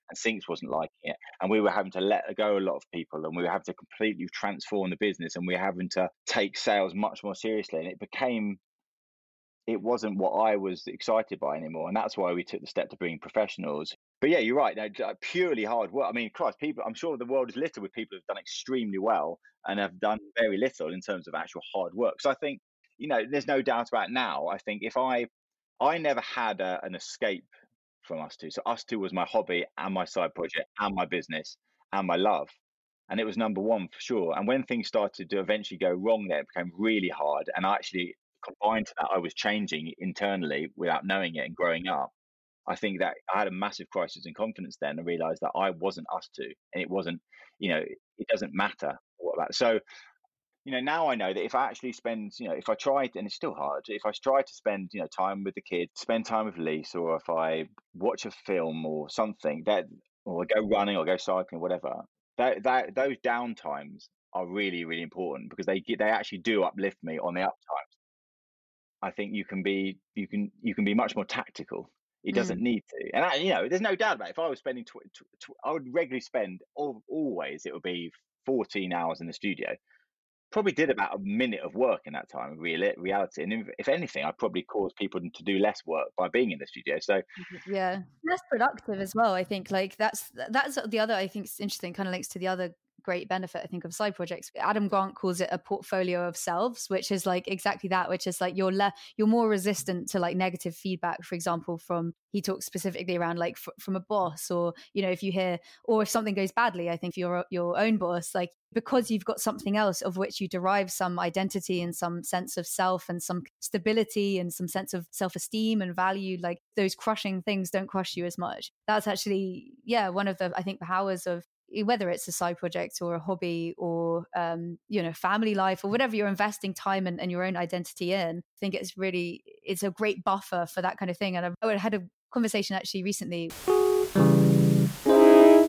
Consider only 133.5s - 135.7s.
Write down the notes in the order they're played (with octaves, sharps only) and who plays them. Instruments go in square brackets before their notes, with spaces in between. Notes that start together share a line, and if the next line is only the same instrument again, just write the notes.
[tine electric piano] F#4 G#4
C#3 E3 G3
[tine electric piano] C#4 C5 [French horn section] D#4 E4 G#4